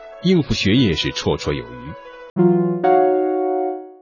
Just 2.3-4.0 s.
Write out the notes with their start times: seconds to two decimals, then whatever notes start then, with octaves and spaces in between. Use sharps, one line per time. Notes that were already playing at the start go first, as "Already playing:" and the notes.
2.36 E3 F#3 F4
2.83 D#4 F#4 C#5 F5 F#5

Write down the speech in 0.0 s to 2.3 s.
应付学业是绰绰有余，